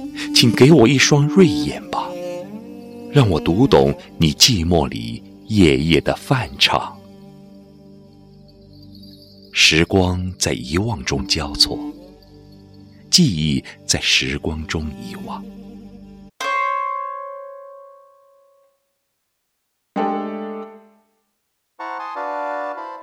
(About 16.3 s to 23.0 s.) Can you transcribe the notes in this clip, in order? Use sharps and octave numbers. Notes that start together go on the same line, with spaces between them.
C5 C#5
G#3 A3 D4 G4 A4
E4 C5 F#5 A5 A#5 C#6
G#5 A5 C6 D#6
D4 F#4 B4 D5 F5 A5
E4 C5 A5 B5